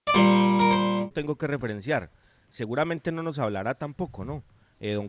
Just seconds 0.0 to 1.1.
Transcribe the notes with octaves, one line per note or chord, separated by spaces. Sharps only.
D5
A#2 G3 C5
A#4
C5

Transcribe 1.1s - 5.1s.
tengo que referenciar. Seguramente no nos hablará tampoco, ¿no? don